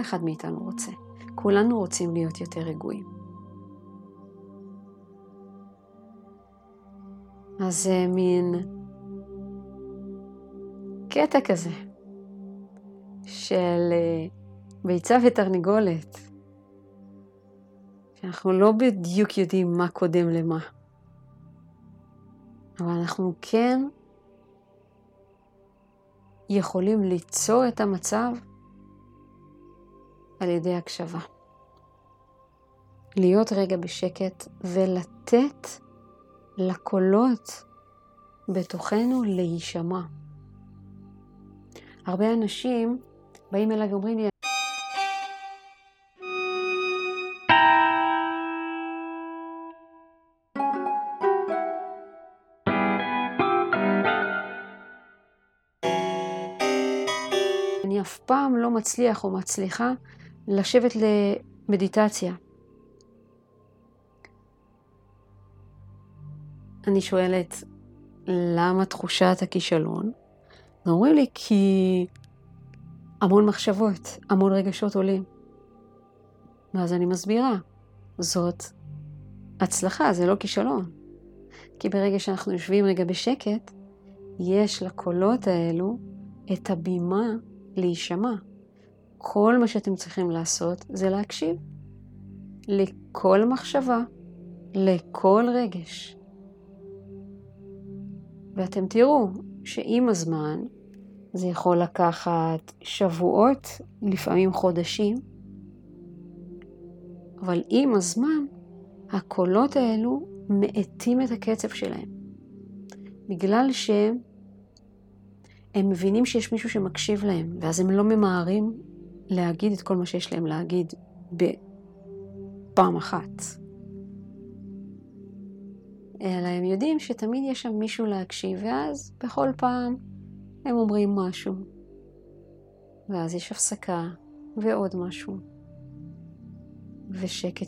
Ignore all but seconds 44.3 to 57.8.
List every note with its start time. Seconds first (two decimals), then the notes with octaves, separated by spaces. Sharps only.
44.43 G5 D#6
44.90 G4 G5
46.22 F#4 D#6
47.49 E4 G5 A#5
50.55 C#4 G#5
50.73 C#4 F#4
50.86 G#5
51.21 F#4 G4 F#5 B5
51.48 E4 E5 F#5
52.67 G3 B3 E4 G4 G#4
52.99 B3 B4 G#5
53.39 F4 G4 G5 D6 E6
53.73 G3 B3 D#4 E5 F6
54.04 G4 A4 D#5 F5 F#5
54.22 F6 F#6
55.83 E3 F#3 C#4
56.60 C4 D4 G4 D#5 F#5 G5
57.07 D#5 B5 C#6
57.31 F#4 G4 D5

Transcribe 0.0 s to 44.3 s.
אחד מאיתנו רוצה. כולנו רוצים להיות יותר רגועים. אז זה מין קטע כזה של אה, ביצה ותרנגולת, שאנחנו לא בדיוק יודעים מה קודם למה, אבל אנחנו כן יכולים ליצור את המצב על ידי הקשבה. להיות רגע בשקט ולתת לקולות בתוכנו להישמע. הרבה אנשים באים אליי ואומרים לי,